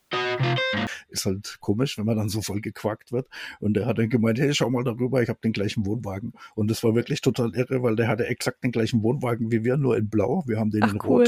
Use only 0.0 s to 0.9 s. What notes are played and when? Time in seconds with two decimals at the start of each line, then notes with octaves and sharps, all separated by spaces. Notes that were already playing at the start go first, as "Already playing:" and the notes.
0.13 F#4 D#5
0.40 C3 F4
0.58 C5
0.73 G#2 A#3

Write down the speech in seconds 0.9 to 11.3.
ist halt komisch, wenn man dann so voll gequackt wird. Und der hat dann gemeint, hey, schau mal darüber, ich habe den gleichen Wohnwagen. Und das war wirklich total irre, weil der hatte exakt den gleichen Wohnwagen wie wir, nur in Blau. Wir haben den Ach, in Rot.